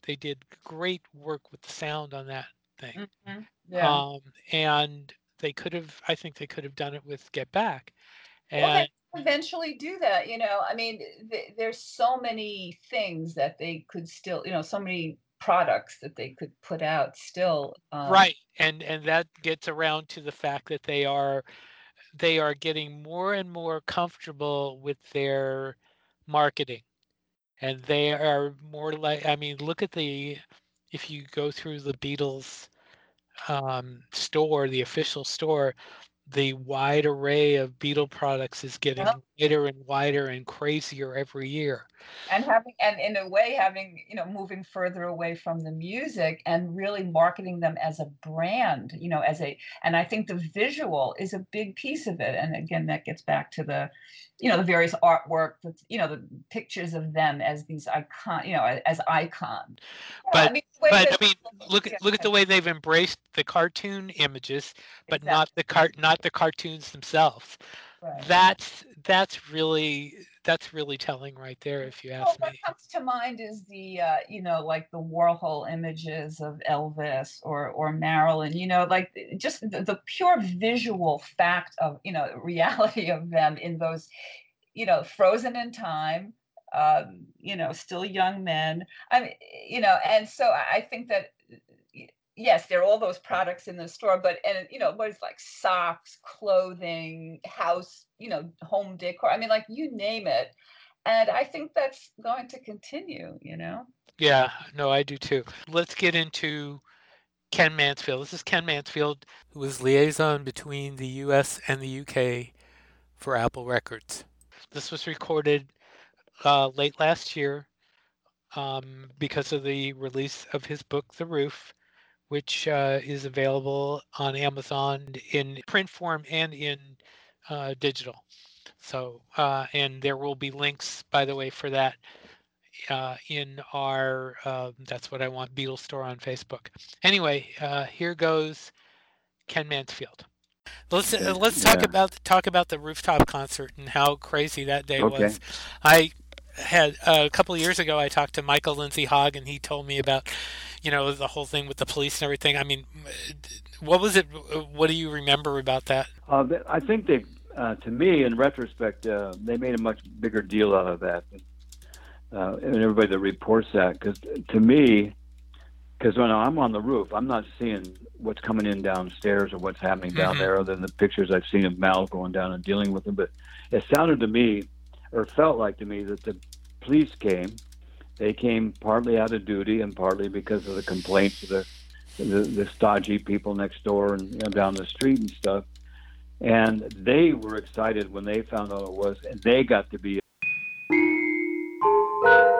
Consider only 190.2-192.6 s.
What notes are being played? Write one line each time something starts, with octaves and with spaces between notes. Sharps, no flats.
D#7
D#4 F4 C7 C#7
G#4 A5 C6
A#4 B4 F5 A#5 F#6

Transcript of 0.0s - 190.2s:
They did great work with the sound on that thing. Mm-hmm. Yeah. Um, and they could have I think they could have done it with Get Back. And eventually do that, you know. I mean, th- there's so many things that they could still, you know, so many products that they could put out still um, right and and that gets around to the fact that they are they are getting more and more comfortable with their marketing and they are more like i mean look at the if you go through the beatles um, store the official store the wide array of Beatle products is getting yep. wider and wider and crazier every year. And having and in a way having you know moving further away from the music and really marketing them as a brand you know as a and i think the visual is a big piece of it. And again that gets back to the you know the various artwork you know the pictures of them as these icon you know as icons. But i mean but I mean, look at look at the way they've embraced the cartoon images, but exactly. not the cart not the cartoons themselves. Right. That's that's really that's really telling right there if you ask well, me. What comes to mind is the uh, you know like the Warhol images of Elvis or or Marilyn. You know, like just the, the pure visual fact of you know reality of them in those you know frozen in time um, you know, still young men. I mean, you know, and so I think that yes, there are all those products in the store, but and you know, what is like socks, clothing, house, you know, home decor. I mean, like you name it. And I think that's going to continue, you know? Yeah, no, I do too. Let's get into Ken Mansfield. This is Ken Mansfield, who was liaison between the US and the UK for Apple Records. This was recorded uh, late last year um, because of the release of his book, The Roof, which uh, is available on Amazon in print form and in uh, digital. So, uh, and there will be links, by the way, for that uh, in our um, That's What I Want Beatles store on Facebook. Anyway, uh, here goes Ken Mansfield. Let's let's talk yeah. about talk about the rooftop concert and how crazy that day okay. was. I had uh, a couple of years ago, I talked to Michael Lindsay Hogg, and he told me about, you know, the whole thing with the police and everything. I mean, what was it? What do you remember about that? Uh, I think they, uh, to me, in retrospect, uh, they made a much bigger deal out of that, uh, and everybody that reports that. Because to me, because when I'm on the roof, I'm not seeing what's coming in downstairs or what's happening down mm-hmm. there, other than the pictures I've seen of Mal going down and dealing with them. But it sounded to me or felt like to me that the police came. They came partly out of duty and partly because of the complaints of the the, the stodgy people next door and you know, down the street and stuff. And they were excited when they found out it was, and they got to be